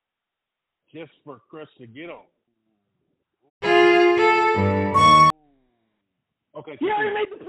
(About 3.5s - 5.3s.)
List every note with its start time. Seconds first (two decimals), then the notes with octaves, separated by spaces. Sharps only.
3.62 F4 G#4
4.17 A4
4.55 G2
4.95 D#2 C#6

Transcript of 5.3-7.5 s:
Okay. He already made continue.